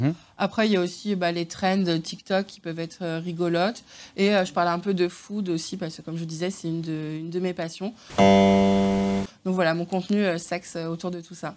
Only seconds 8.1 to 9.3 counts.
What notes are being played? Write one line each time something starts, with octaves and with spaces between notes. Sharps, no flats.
G2